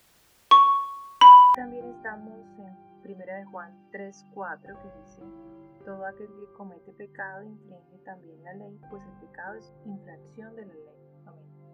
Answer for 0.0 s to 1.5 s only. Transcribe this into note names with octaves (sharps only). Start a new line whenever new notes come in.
C#6
B5